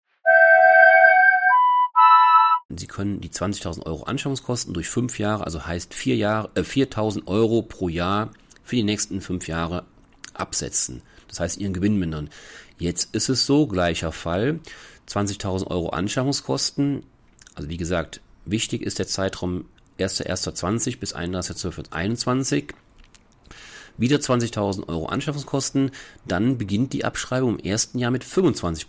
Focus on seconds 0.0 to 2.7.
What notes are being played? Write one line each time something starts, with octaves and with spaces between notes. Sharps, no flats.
E5 F#5 G6
B5
A5 B5 E6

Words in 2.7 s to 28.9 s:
Sie können die 20.000 Euro Anschaffungskosten durch fünf Jahre, also heißt vier Jahre, äh, 4.000 Euro pro Jahr für die nächsten fünf Jahre absetzen. Das heißt, Ihren Gewinn mindern. Jetzt ist es so, gleicher Fall, 20.000 Euro Anschaffungskosten. Also wie gesagt, wichtig ist der Zeitraum 1.1.20 bis 31.12.21. Wieder 20.000 Euro Anschaffungskosten. Dann beginnt die Abschreibung im ersten Jahr mit 25